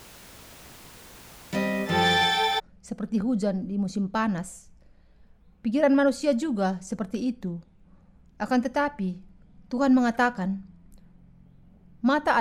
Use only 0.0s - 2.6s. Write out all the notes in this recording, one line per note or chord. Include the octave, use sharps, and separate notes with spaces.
G3 C4 D#5
F#2 F3 G3 A4 G5 A6
F#5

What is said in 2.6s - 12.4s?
seperti hujan di musim panas. Pikiran manusia juga seperti itu. Akan tetapi, Tuhan mengatakan, mata